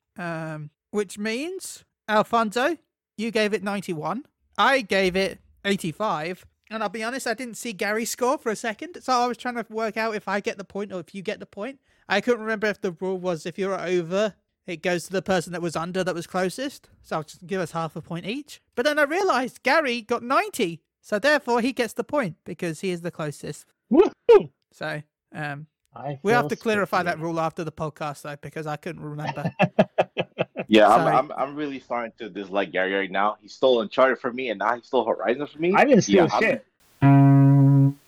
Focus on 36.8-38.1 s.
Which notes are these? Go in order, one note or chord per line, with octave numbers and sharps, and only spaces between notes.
C#3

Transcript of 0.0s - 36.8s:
Um, which means Alfonso, you gave it 91. I gave it 85. And I'll be honest, I didn't see Gary score for a second, so I was trying to work out if I get the point or if you get the point. I couldn't remember if the rule was if you're over, it goes to the person that was under that was closest. So I'll just give us half a point each. But then I realised Gary got 90, so therefore he gets the point because he is the closest. Woohoo! So um, I we have to clarify that rule after the podcast though, because I couldn't remember. Yeah, I'm, I'm I'm really starting to dislike Gary right now. He stole Uncharted from me, and now he stole Horizon from me. I didn't steal yeah, I'm- shit.